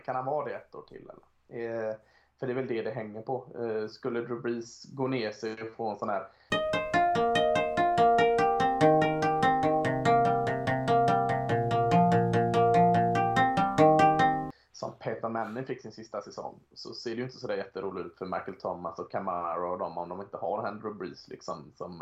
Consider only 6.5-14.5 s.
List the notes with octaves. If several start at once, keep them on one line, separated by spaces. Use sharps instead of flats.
D#5
C5
F4
A#3
D#5
C5
F4
A#3
A#4
G4
C4
D#3
A#4
G4
C4
D#3
C3
A#3
G3
C3
C3
A#3
G3
C3
A#2
A#3
F3
A#2
A#2
A#3
F3
A#2
G4
C4
G3
D#3
G4
C4